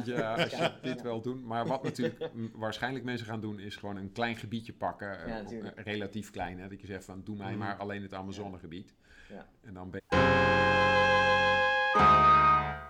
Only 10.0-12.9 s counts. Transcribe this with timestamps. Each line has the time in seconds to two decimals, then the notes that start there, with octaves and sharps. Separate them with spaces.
10.12 F#1 C3 C5 G#5
11.95 D2 G#3 D#4 D#6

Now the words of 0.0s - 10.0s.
ja, als je Ja. dit wel doen. Maar wat natuurlijk waarschijnlijk mensen gaan doen, is gewoon een klein gebiedje pakken. eh, eh, relatief klein. Hè? Dat je zegt van, doe mij Mhm. maar alleen het Amazonegebied. Ja. En dan ben